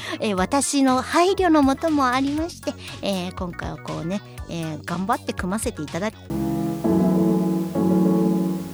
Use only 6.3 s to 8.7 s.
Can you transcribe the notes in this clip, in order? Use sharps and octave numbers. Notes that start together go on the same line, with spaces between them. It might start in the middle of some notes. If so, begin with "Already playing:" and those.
Already playing: C#2 C#3 E3
F#2 E3 E4 A4
B3 E4
A3 C#4
F#2 E3 A3 C#4
A3 C#4
A3 C#4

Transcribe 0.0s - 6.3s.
えー、私の配慮のもともありまして、えー、今回はこうね、えー、頑張って組ませていただい